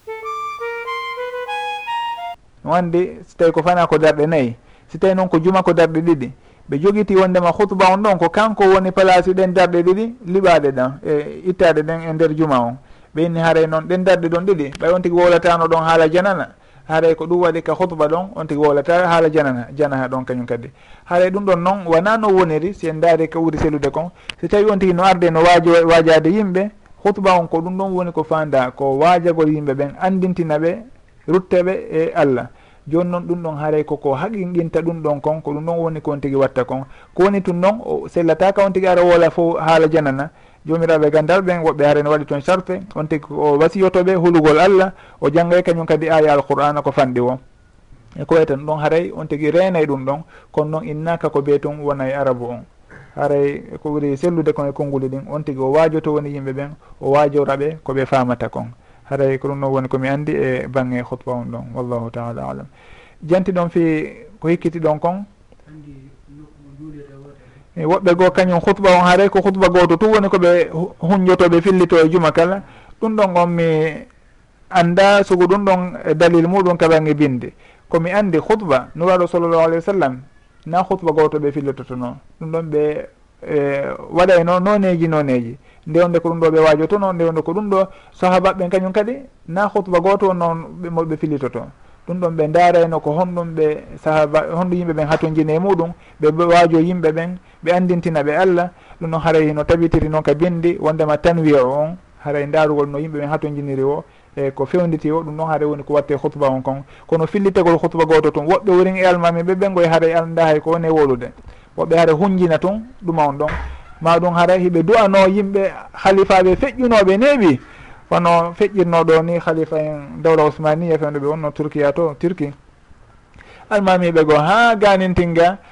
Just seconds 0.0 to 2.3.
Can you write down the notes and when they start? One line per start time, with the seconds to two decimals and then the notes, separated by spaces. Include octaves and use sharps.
0.07 A4
0.24 D6
0.60 A#4
0.86 C6
1.17 B4
1.32 B4
1.47 G#5
1.87 A#5
2.17 F5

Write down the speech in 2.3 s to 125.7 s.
Wandi so tawi ko fana ko darɗe nayyi si tawi noon ko juma ko darɗe ɗiɗi. Ɓe jogiti wondema hutba on ɗon ko kanko woni place ɗen darɗe ɗiɗi liɓaɗe ɗan e ittade ɗen e nder juma on. Ɓe inni haray noon ɗen darɗe ɗon ɗiɗi ɓay on tigi wowlatano ɗon haala janana. haaray e ko ɗum waɗi ka hutba ɗon on tigi wowlata haala janana janaha ɗon kañum kadi. Haaray e ɗum ɗon noon wona no woniri si en daari ko ɓuuri sellude kon. Si tawi on tigi no arde no waaji waajade yimɓe hutba on ko ɗum ɗon woni ko fanda ko waajagol yimɓe ɓen andintina ɓe rutteɓe e allah. Joni noon ɗum ɗon haaray e koko haqinqinta ɗum ɗon kon ko ɗum ɗon woni ko on tigi watta kon. Ko woni tun noon sellataka on tigi ara woola fo haala janana jomiraɓe e gandal ɓen woɓɓe harene waɗi toon charte on tigi o wasiyotoɓe hulugol allah o janggay kañum kadi aya alqur'ana ko fanɗi o e ko waytan ɗon haray on tigi renay ɗum ɗon kono noon innaka ko be tun wona e arabu on. Haray ko ɓuuri sellude kon e konnguli ɗin on tigi o waajoto woni yimɓe ɓen o waajoraɓe koɓe famata kon. Haray ko ɗum noon woni komi andi e bange e hutba on ɗon wallahu taala alam. Janti ɗon fi ko hikkiti ɗon kon? Eh, woɓɓe goo kañum hutba on haare ko hutba gooto tu woni koɓe hunjotoɓe fillito e juma kala ɗum ɗon on mi annda sugu ɗum ɗon eh, dalil muɗum ka bange binde komi andi hutba nuraɗo sallllahu alayhi wa sallam na hutba gooto ɓe fillitoto noon ɗum ɗon ɓe eh, waɗayno noneji noneji nde wonde ko ɗum ɗo ɓe waajotono nde wonde ko ɗum ɗo sahabaɓe kañum kadi na hutba gooto won noon moɓe fillitoto. ɗum ɗon ɓe darayno ko honɗum ɓe sahaba honɗum yimɓe ɓen hatojini e muɗum ɓe waajo yimɓe ɓen ɓe andintina ɓe allah ɗum noon haray no tabitiri noon ka bindi wondema tanwiya o on haray darugol no yimɓe ɓen hatojiniri o e ko fewditi o ɗum ɗon haare woni ko watte hutba on kon. Kono fillitegol hutba goto tun woɓɓe worin e almami ɓe ɓengoye haare anda hay ko woni e wolude. Woɓɓe haare hunjina tun ɗuma on ɗon. Ma ɗum haara hiɓe du'ano yimɓe halifaɓe feƴƴunoɓe neeɓi wono feƴƴinnoɗo ni halifa en dawla ousmania fewde ɓe wonno turkiya to turki. Almamiɓe goo ha ganintinga